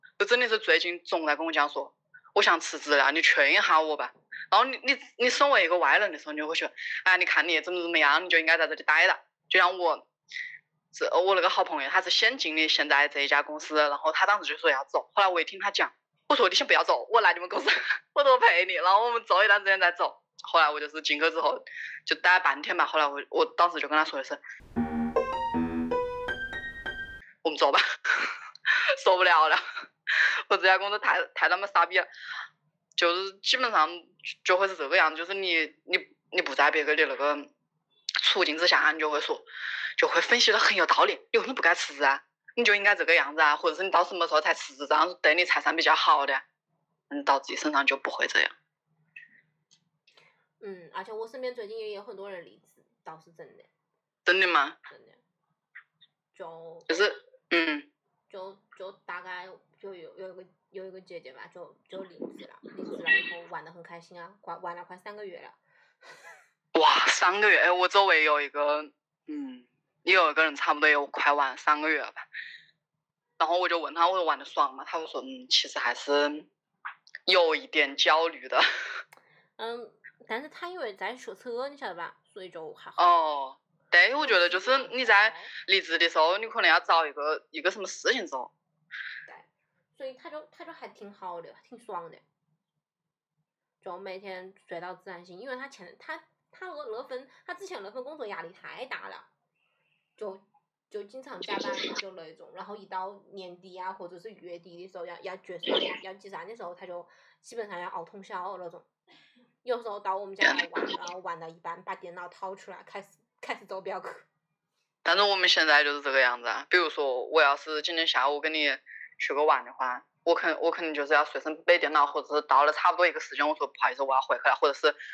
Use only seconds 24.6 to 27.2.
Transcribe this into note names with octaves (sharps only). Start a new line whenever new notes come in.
D#2
C5
A#5
E2
B4
G6
A#6
G6